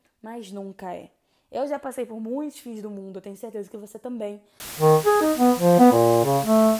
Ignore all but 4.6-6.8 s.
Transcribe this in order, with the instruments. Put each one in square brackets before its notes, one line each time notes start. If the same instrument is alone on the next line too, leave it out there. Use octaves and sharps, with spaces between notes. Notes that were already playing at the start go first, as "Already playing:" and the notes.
[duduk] D#3
G#4
D#4
B3
F3
B3
A#2
C#3
A3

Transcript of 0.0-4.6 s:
mas nunca é. Eu já passei por muitos fins do mundo, eu tenho certeza que você também.